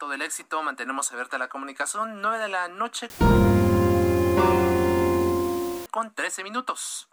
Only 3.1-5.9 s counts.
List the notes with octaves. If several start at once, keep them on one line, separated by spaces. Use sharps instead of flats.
F1 D#2 G#2 G3 C4 C#4 F4 A#4
F#3 D6